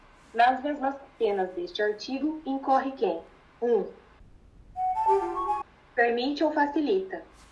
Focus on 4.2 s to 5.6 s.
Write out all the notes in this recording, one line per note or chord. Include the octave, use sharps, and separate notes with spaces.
F#5
A5
G4
F4
C#6
G#5